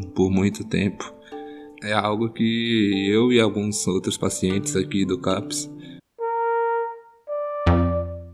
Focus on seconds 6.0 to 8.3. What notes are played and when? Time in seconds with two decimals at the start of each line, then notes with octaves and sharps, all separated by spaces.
6.20 A#4
7.29 D5
7.67 F2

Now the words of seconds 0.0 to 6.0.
por muito tempo. É algo que eu e alguns outros pacientes aqui do CAPS